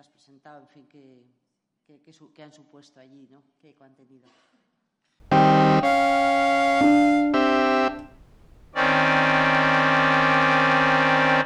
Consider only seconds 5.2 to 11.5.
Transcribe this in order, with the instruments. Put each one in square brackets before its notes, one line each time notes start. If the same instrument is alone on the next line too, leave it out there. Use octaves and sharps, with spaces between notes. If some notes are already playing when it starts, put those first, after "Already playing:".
[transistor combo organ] D#3 G3 C4 [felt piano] G5
[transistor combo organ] C#4 [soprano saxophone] F5
[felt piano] D4
[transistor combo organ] C4 G4 E5
[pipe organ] D#3 C4 C#4 D5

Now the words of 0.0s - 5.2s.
has presentado, en fin, qué, qué, han supuesto allí, ¿no? ¿Qué han tenido?